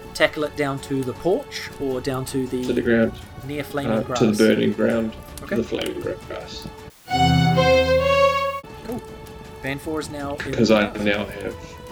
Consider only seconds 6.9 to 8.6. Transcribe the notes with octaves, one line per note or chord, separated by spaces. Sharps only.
E2 C3 E3 F#5
C5
C#5